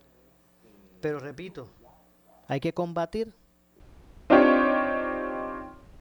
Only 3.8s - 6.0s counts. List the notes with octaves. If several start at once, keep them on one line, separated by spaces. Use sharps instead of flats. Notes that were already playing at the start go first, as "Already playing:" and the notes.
C4 D4 D#4 F4 G4 C#5